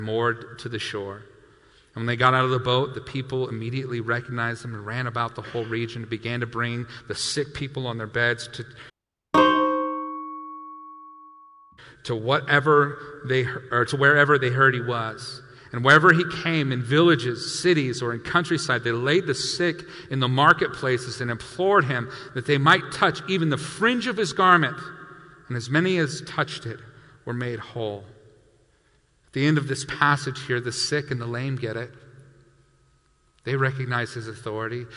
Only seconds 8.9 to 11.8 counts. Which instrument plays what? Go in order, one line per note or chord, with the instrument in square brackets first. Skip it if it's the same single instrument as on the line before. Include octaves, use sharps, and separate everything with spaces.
[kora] D#4 C5 [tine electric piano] C#6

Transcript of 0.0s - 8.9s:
moored to the shore. And when they got out of the boat, the people immediately recognized him and ran about the whole region and began to bring the sick people on their beds to,